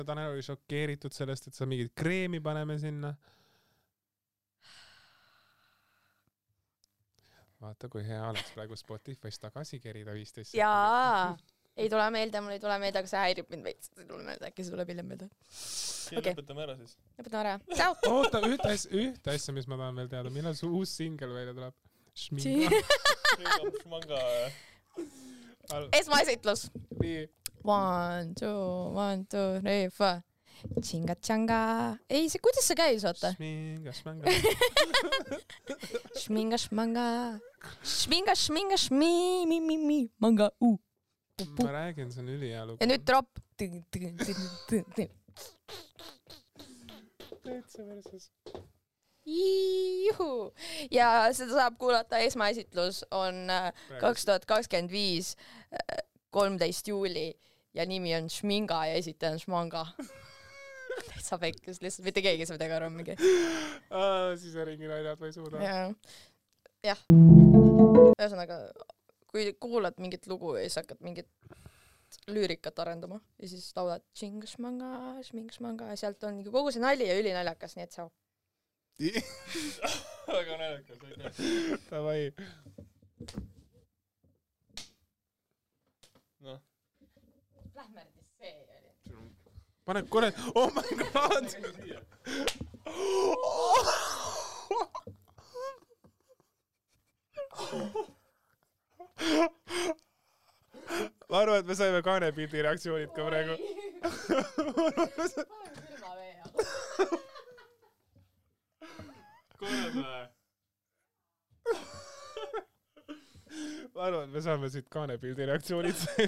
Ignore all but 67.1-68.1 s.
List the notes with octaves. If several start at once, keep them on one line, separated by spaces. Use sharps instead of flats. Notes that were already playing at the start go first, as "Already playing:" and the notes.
Already playing: E3
C#2
A3
A3
B4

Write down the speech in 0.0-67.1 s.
Tanel oli šokeeritud sellest, et sa mingit kreemi paneme sinna. vaata, kui hea oleks praegu Spotify's tagasi kerida viisteist. jaa, ei tule meelde, mul ei tule meelde, aga see häirib mind veits, ei tule meelde, äkki see tuleb hiljem meelde. Okay. lõpetame ära siis. lõpetame ära, tšau. oota, ühte asja, ühte asja, mis ma tahan veel teada, millal su uus singel välja tuleb? Šminga. manga. esmaesitlus. One, two, one, two, three, four. tšinga-tšanga. ei, see, kuidas see käis, oota? šminga, šmanga. šminga, šmanga. šminga, šminga, šmi, mi, mi, mi, manga, u. ma räägin, see on ülihea lugu. ja nüüd drop. täitsa versus. Juhu ja seda saab kuulata, esmaesitlus on äh, kaks tuhat kakskümmend viis, kolmteist juuli ja nimi on Šminga ja esitaja on Šmanga. täitsa pekkis, lihtsalt mitte keegi ei saa midagi aru mingi. siseringi naljad, ma ei suuda. jah, jah,